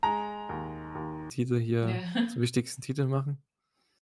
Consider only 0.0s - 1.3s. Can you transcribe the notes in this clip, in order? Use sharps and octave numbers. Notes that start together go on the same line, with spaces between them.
G#3 A#5
D#2
D#2